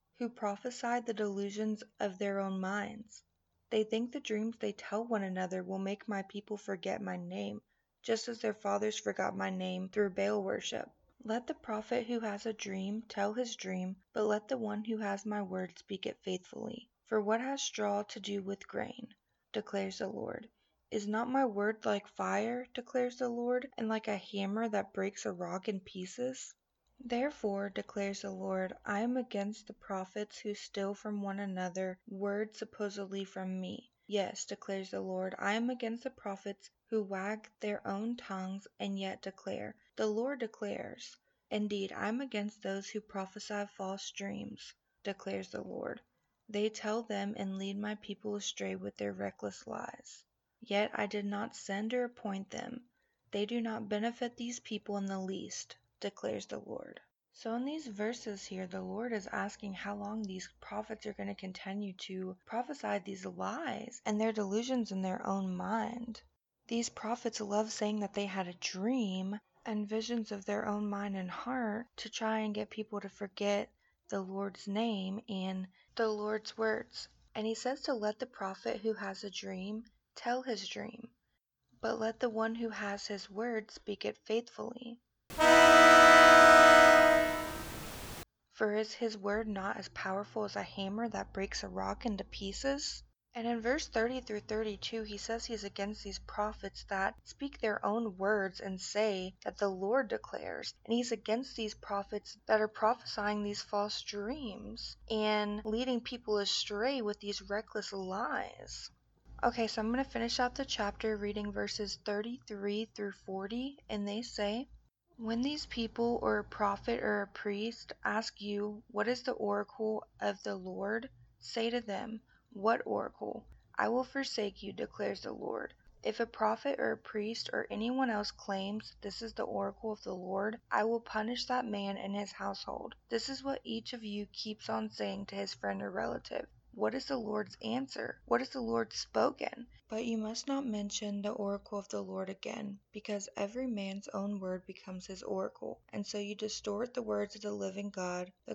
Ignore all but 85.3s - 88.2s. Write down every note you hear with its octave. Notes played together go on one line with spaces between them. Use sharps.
B3 D#4 E4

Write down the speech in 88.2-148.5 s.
For is his word not as powerful as a hammer that breaks a rock into pieces? And in verse 30 through 32, he says he's against these prophets that speak their own words and say that the Lord declares. And he's against these prophets that are prophesying these false dreams and leading people astray with these reckless lies. Okay, so I'm going to finish out the chapter reading verses 33 through 40, and they say, when these people or a prophet or a priest ask you, What is the oracle of the Lord? say to them, What oracle? I will forsake you, declares the Lord. If a prophet or a priest or anyone else claims, This is the oracle of the Lord, I will punish that man and his household. This is what each of you keeps on saying to his friend or relative. What is the Lord's answer? What is the Lord spoken? But you must not mention the oracle of the Lord again, because every man's own word becomes his oracle, and so you distort the words of the living God, the